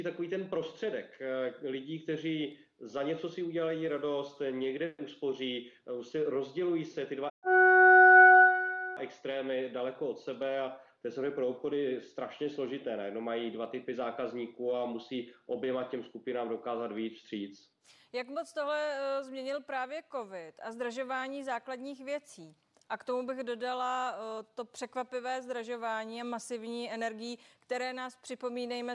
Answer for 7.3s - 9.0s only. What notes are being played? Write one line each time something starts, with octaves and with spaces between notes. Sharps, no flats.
F#4 F#5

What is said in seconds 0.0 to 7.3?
takový ten prostředek eh, lidí, kteří za něco si udělají radost, někde uspoří, rozdělují se ty dva